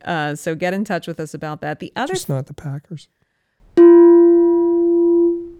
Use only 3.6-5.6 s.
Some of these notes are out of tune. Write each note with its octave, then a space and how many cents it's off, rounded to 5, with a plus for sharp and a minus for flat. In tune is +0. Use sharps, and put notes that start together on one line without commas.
F4 -35